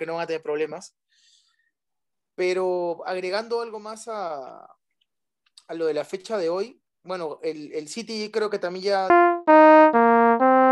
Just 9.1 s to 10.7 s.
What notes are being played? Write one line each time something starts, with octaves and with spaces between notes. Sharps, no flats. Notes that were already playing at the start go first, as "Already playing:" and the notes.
Already playing: F4
D#4
A#3
C4